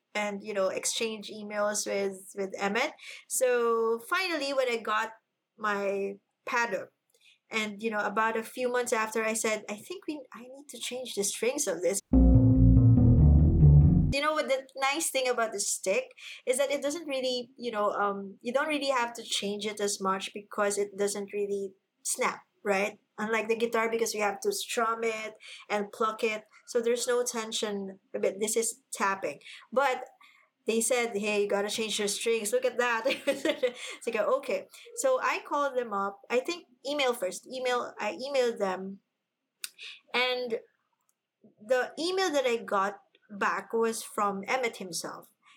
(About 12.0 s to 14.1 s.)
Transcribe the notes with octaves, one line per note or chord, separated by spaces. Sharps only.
A#1 C4
A#2
A#1
A#2
E1 B3
D2 D3
E1
D2 D3
F1